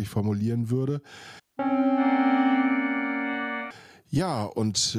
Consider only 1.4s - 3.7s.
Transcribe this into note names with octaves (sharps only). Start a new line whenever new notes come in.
C4 C#4
A#3 D5 F#5